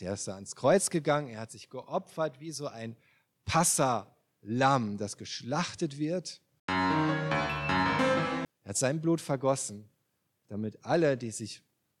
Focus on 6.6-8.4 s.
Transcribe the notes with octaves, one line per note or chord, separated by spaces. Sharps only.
F#2
D#3
C#5
D2
E7
F#2
G#1
C4
E3